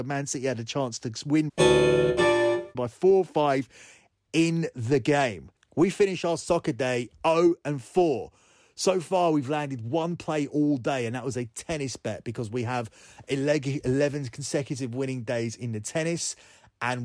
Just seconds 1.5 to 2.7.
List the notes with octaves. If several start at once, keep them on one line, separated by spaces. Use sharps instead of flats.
A1 D2 C#4 B4 G#5 A5
A#2 G3 D4